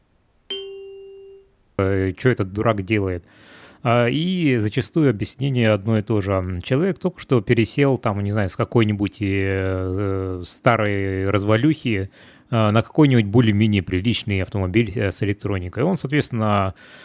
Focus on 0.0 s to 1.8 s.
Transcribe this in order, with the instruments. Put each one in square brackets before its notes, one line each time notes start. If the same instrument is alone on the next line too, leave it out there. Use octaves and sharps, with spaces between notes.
[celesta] G4 F7 [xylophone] G7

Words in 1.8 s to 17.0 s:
Э, что этот дурак делает? А, и зачастую объяснение одно и то же. Человек только что пересел там, не знаю, с какой-нибудь старой развалюхи Э, на какой-нибудь более-менее приличный автомобиль э, с электроникой. Он, соответственно,